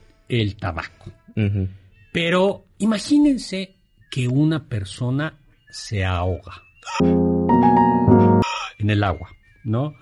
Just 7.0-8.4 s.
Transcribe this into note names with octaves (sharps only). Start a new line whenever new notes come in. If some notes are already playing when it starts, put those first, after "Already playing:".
Already playing: F2 F3 G#3
B2 F#3 A#3 A#5
G#5
A#5
G#2 F#3 A#3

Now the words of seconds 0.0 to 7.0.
el tabaco. Pero imagínense que una persona se ahoga